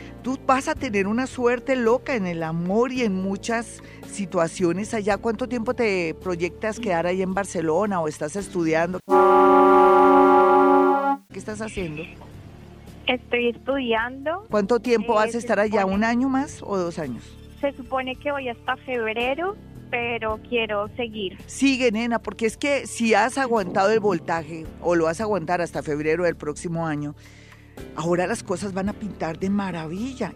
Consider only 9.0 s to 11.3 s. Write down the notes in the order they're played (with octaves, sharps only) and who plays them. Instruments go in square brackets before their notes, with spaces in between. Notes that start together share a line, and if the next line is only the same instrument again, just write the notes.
[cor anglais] G3 [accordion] C#4 [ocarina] F#4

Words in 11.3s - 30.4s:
¿Qué estás haciendo? Estoy estudiando. ¿Cuánto tiempo vas a eh, estar allá? ¿Un año más o dos años? Se supone que voy hasta febrero, pero quiero seguir. Sigue, nena, porque es que si has aguantado el voltaje o lo vas a aguantar hasta febrero del próximo año, ahora las cosas van a pintar de maravilla.